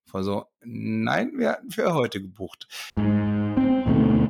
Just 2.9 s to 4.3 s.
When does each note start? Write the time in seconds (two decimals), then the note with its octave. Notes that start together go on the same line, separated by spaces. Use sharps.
2.97 G#2
3.57 C4
3.86 D2 B2 D#3 A3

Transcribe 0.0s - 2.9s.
War so, nein, wir hatten für heute gebucht